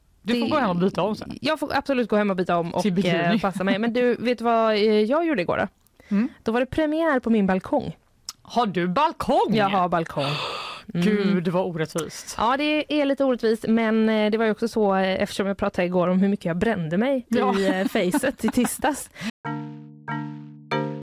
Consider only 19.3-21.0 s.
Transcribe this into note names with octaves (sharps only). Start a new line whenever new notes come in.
D3 A3 D4
D3 A3 D4
D3 A3 D4 G4 C5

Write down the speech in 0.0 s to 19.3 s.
Du får gå hem och byta om sen. Jag får absolut gå hem och byta om och eh, passa mig. Men du, vet du vad jag gjorde igår då? Mm. Då var det premiär på min balkong. Har du balkong? Jag har balkong. Mm. Gud vad orättvist. Ja det är lite orättvist men eh, det var ju också så eh, eftersom jag pratade igår om hur mycket jag brände mig ja. i eh, facet i tisdags.